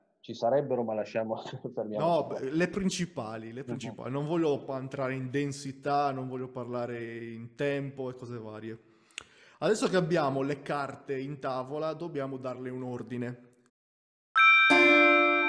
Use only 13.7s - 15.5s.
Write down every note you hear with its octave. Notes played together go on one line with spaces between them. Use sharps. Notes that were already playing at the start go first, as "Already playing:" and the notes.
E6 G6 D7
D4 F4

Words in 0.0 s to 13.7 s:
Ci sarebbero, ma lasciamo. No, le principali, le principali. Non voglio entrare in densità, non voglio parlare in tempo e cose varie. Adesso che abbiamo le carte in tavola, dobbiamo darle un ordine